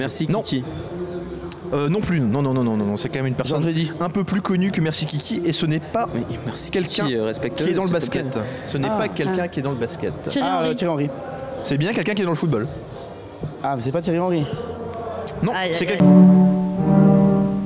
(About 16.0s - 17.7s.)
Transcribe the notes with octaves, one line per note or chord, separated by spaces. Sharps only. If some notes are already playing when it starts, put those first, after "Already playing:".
Already playing: D3 F#3
D2 C3 D#3 G3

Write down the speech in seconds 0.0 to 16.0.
Merci non, Kiki. euh, non plus. Non, non, non, non, non, non. C'est quand même une personne Eddy. un peu plus connue que Merci Kiki et ce n'est pas quelqu'un euh, qui est dans le basket. Ce n'est Ah. pas quelqu'un qui est dans le basket. Thierry Ah, Henry. Thierry Henry. C'est bien quelqu'un qui est dans le football. Ah, mais c'est pas Thierry Henry. Non, c'est quelqu'un aïe.